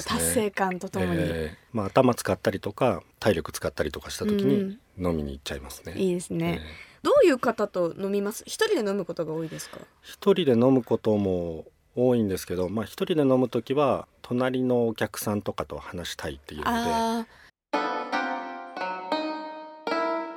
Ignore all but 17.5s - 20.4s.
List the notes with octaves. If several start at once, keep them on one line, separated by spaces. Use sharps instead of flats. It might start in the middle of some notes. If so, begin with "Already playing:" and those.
F3 G3 B3 A4
C4 F4 G4 F#5 A#5
F#3 F#4
D#4
E4 A#4